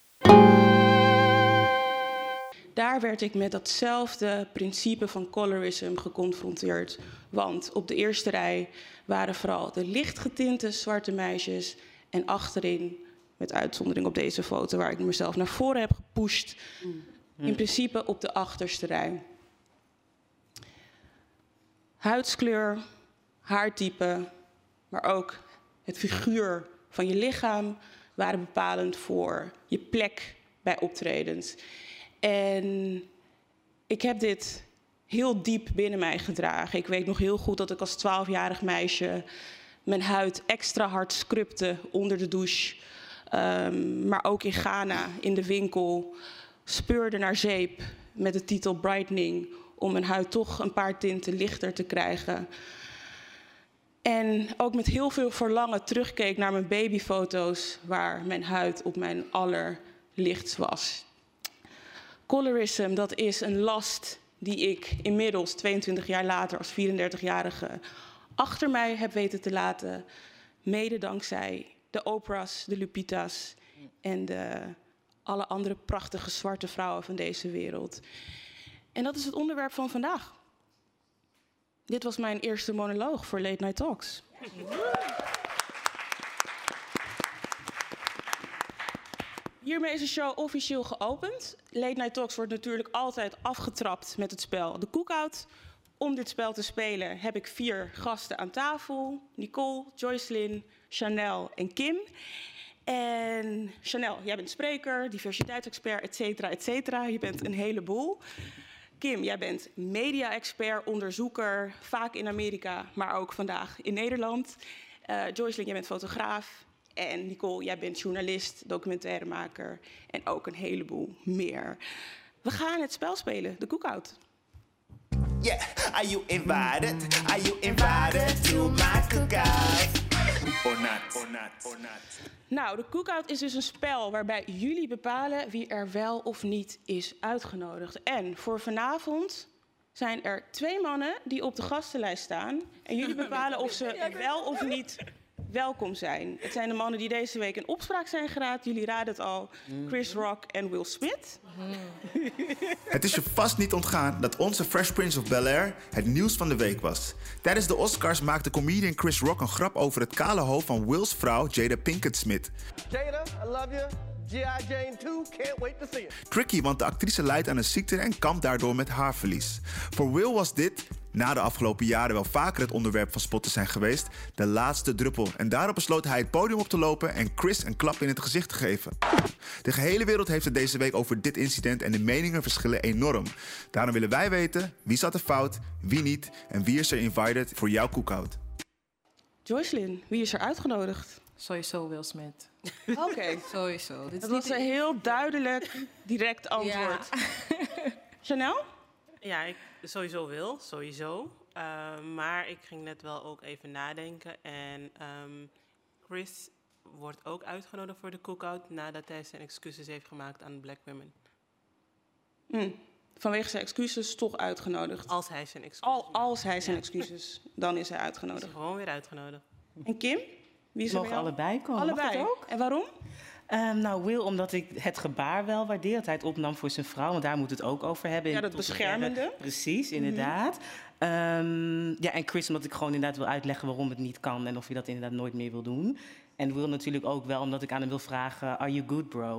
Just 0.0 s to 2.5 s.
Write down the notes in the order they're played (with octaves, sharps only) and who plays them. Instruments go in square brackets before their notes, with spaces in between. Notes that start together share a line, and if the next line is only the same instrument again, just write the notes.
[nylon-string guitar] A2 G3 [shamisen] F#4 G#4 [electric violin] C5 G5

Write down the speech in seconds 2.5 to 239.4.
daar werd ik met datzelfde principe van colorism geconfronteerd. Want op de eerste rij waren vooral de lichtgetinte zwarte meisjes en achterin, met uitzondering op deze foto waar ik mezelf naar voren heb gepusht, in principe op de achterste rij. Huidskleur, haartype, maar ook het figuur van je lichaam waren bepalend voor je plek bij optredens. En ik heb dit heel diep binnen mij gedragen. Ik weet nog heel goed dat ik als twaalfjarig meisje mijn huid extra hard scrubte onder de douche. Um, maar ook in Ghana, in de winkel, speurde naar zeep met de titel Brightening om mijn huid toch een paar tinten lichter te krijgen. En ook met heel veel verlangen terugkeek naar mijn babyfoto's, waar mijn huid op mijn allerlichtst was. Colorism, dat is een last die ik inmiddels 22 jaar later als 34-jarige achter mij heb weten te laten. Mede dankzij de Oprah's, de Lupita's en de, alle andere prachtige zwarte vrouwen van deze wereld. En dat is het onderwerp van vandaag. Dit was mijn eerste monoloog voor Late Night Talks. Hiermee is de show officieel geopend. Late Night Talks wordt natuurlijk altijd afgetrapt met het spel De Cookout. Om dit spel te spelen heb ik vier gasten aan tafel. Nicole, Joycelyn, Chanel en Kim. En Chanel, jij bent spreker, diversiteitsexpert, et cetera, et cetera. Je bent een heleboel. Kim, jij bent media-expert, onderzoeker, vaak in Amerika, maar ook vandaag in Nederland. Uh, Joycelyn, jij bent fotograaf. En Nicole, jij bent journalist, documentairemaker en ook een heleboel meer. We gaan het spel spelen, de cookout. Yeah, are you invited? Are you invited to my cookout? Or not, or not, or not. Nou, de cookout is dus een spel waarbij jullie bepalen wie er wel of niet is uitgenodigd. En voor vanavond zijn er twee mannen die op de gastenlijst staan. En jullie bepalen of ze wel of niet welkom zijn. Het zijn de mannen die deze week in opspraak zijn geraakt. Jullie raden het al. Chris Rock en Will Smith. Het is je vast niet ontgaan dat onze Fresh Prince of Bel-Air het nieuws van de week was. Tijdens de Oscars maakte comedian Chris Rock een grap over het kale hoofd van Will's vrouw Jada Pinkett Smith. Jada, I love you. G.I. Jane 2, can't wait to see it. Tricky, want de actrice lijdt aan een ziekte en kampt daardoor met haarverlies. Voor Will was dit, na de afgelopen jaren wel vaker het onderwerp van spotten zijn geweest, de laatste druppel. En daarop besloot hij het podium op te lopen en Chris een klap in het gezicht te geven. De gehele wereld heeft het deze week over dit incident en de meningen verschillen enorm. Daarom willen wij weten wie zat er fout, wie niet en wie is er invited voor jouw cookout. Joycelyn, wie is er uitgenodigd? Sowieso Will Smith. Oké, Sowieso. Dit is dat was niet een heel duidelijk, direct antwoord. Chanel? Ja, ik sowieso wil, sowieso. Eh, maar ik ging net wel ook even nadenken. En ehm, Chris wordt ook uitgenodigd voor de cookout nadat hij zijn excuses heeft gemaakt aan Black women. Vanwege zijn excuses toch uitgenodigd. Als hij zijn excuses Al, als hij zijn excuses, dan is hij is hij uitgenodigd. gewoon weer uitgenodigd. En Kim? Wie is er Mogen allebei komen? Allebei. dat ook? En waarom? Ehm, nou, Will, omdat ik het gebaar wel waardeer dat hij het opnam voor zijn vrouw. Want daar moet het ook over hebben. Ja, In dat beschermende. Precies, inderdaad. Ehm, ja, en Chris, omdat ik gewoon inderdaad wil uitleggen waarom het niet kan. En of je dat inderdaad nooit meer wil doen. En Will natuurlijk ook wel, omdat ik aan hem wil vragen... Are you good, bro?